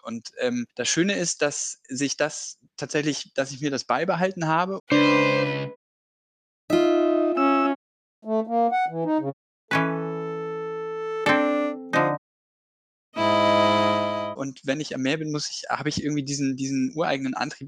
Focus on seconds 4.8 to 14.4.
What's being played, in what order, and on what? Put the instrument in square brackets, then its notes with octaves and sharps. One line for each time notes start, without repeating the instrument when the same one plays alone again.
[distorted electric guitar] C#2 [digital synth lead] D4 [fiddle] B4 [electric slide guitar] C5
[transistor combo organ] D#4 [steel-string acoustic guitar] F4 E5
[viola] C#4 [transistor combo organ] E6
[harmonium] A3
A#3
F#5
E3
D#4
C#3
[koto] E3 C#4 B4 [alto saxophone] A4
[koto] C4 A4 [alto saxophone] D4
[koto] D3 D#4 [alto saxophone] F3
[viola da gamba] G#2 E4 D#5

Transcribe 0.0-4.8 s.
Und ähm, das Schöne ist, dass sich das tatsächlich, dass ich mir das beibehalten habe